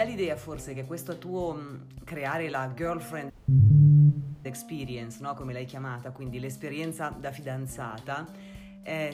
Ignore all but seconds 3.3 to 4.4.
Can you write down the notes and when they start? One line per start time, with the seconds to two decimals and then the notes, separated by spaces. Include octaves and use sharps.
3.48 C3
3.59 G#2
3.70 D3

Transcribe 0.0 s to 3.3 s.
l'idea forse che questo tuo mh, creare la girlfriend